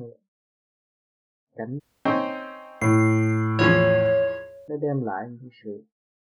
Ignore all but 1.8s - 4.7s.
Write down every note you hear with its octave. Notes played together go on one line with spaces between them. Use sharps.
C4 C#4 D#4
A2 C7
E2 F3 C#4 C#5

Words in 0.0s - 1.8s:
nữa. Cảnh